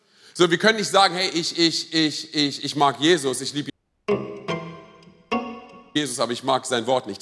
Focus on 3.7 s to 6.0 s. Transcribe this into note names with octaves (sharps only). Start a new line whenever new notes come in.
C2 G#3
E3 A#4 G5 C6
A#3 B3 C#4